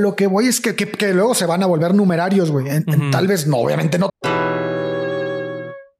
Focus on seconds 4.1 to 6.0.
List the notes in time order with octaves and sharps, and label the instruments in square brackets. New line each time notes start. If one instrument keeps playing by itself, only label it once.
[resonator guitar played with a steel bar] B2 E3 [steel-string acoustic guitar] D#4 G#4 B4 [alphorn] G4 [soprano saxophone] C#5